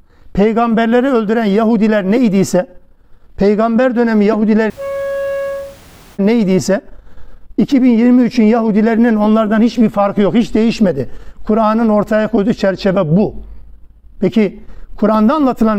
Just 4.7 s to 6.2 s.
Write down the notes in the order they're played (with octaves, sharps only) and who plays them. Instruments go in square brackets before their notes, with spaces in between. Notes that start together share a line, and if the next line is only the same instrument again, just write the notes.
[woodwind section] C#5